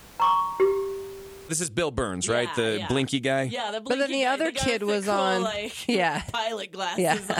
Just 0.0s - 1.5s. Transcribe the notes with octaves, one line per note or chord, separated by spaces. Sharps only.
A#5 C#6 D6
G4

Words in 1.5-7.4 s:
This is Bill Birnes, right? Yeah, The yeah. blinky guy. Yeah, the blinky. But then the guy, other guy kid with the was cool, on- like Yeah. pilot glasses Yeah.